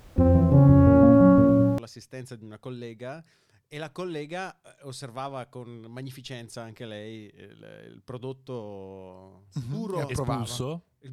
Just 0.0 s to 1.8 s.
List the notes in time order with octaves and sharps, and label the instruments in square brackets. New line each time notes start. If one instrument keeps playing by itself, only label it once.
[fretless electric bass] F2 [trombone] C4
[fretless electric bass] E3
[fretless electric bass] C#3 [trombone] C#4
[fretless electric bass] F2
A#2
A#3
F#3
A#2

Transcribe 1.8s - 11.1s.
l'assistenza di una collega e la collega eh, osservava con magnificenza anche lei il, il prodotto Mhm. puro, E. Espulso? il